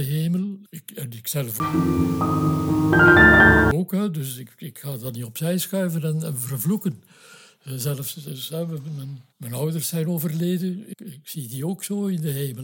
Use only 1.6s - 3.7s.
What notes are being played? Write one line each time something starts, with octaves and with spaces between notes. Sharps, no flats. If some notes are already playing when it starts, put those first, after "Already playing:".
Already playing: D#3 D6
F2
F2
D#3 D#6
D#3
D#3
F3 G6
F6
G6
D2 A6
A6
D2 G6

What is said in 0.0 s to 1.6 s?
hemel. Ik, en ik zelf